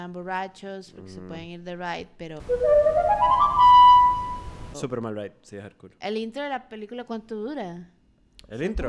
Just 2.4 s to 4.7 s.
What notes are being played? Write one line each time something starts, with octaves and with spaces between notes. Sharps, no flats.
B4
D#5
D5
D#5
F5
G#5
B5
C6
D6
B5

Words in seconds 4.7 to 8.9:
Super mal ride, sí, hardcore. El intro de la película, ¿cuánto dura? El intro.